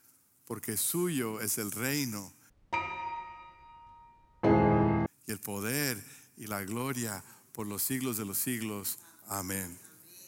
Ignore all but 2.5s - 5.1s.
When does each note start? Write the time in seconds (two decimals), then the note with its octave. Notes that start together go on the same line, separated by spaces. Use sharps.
2.73 A#5 D#6 D7
4.43 D#1 F2 E3 G#3 D#4 G#4